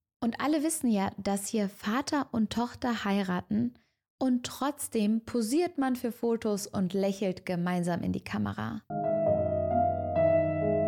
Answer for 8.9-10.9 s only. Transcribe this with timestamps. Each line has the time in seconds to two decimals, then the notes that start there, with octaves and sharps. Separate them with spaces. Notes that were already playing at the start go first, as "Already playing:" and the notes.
Already playing: D#3 G#3 D#5 F5
9.04 E5
9.26 F#2 D#5
9.71 B3 F5
10.15 D#3 E5
10.61 G#3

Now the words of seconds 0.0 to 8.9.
Und alle wissen ja, dass hier Vater und Tochter heiraten und trotzdem posiert man für Fotos und lächelt gemeinsam in die Kamera.